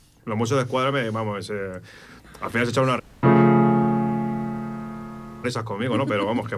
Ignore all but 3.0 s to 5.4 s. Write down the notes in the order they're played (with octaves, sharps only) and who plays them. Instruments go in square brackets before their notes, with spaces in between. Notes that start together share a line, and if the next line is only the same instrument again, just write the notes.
[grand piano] C#3 F3 A3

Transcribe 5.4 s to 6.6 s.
risas conmigo, ¿no? Pero vamos, que